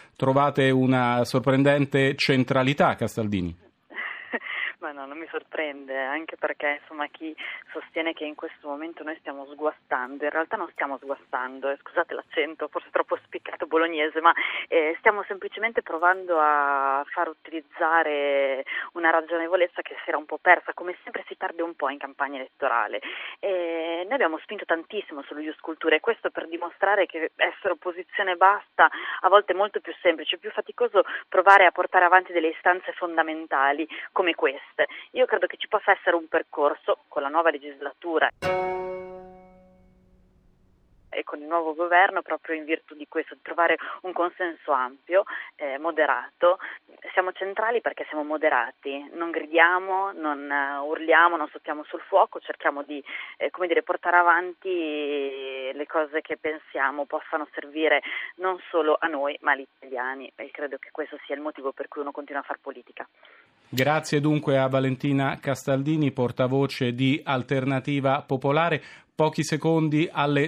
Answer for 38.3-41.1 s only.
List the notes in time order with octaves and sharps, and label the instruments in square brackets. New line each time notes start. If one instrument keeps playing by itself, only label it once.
[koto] F#3 F#4 C#5